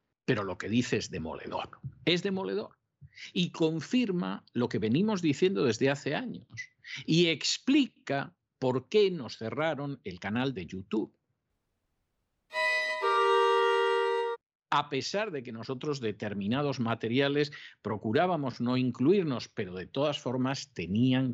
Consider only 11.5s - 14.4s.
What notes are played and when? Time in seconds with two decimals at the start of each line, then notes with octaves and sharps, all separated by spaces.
12.52 D#5 B5
13.02 G4 A#4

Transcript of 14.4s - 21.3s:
A pesar de que nosotros determinados materiales procurábamos no incluirnos, pero de todas formas tenían